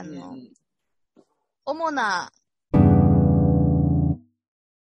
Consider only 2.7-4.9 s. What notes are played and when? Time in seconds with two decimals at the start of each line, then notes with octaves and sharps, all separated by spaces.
2.74 E2 G2 C#3 B3 D4 B4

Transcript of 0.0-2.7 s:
あのうん主な、